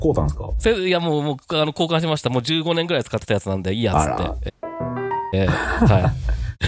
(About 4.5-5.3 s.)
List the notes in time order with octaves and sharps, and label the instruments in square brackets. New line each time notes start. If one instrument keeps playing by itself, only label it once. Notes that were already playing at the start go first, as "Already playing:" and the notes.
[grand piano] E4
B2
G4
A#5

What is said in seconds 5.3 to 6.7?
ええはい。